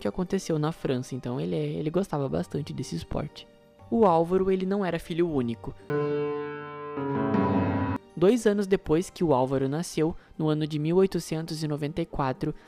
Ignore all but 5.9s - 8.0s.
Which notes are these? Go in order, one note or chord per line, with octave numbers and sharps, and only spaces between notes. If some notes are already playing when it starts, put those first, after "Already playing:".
Already playing: D3
C#3
A2
G2
F2